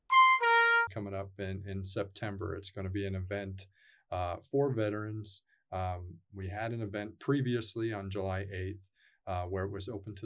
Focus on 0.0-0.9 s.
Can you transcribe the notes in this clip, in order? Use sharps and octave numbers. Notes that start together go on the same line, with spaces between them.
C6
A#4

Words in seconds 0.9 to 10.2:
coming up in, in September. It's going to be an event uh, for veterans. Um, we had an event previously on July 8th uh, where it was open to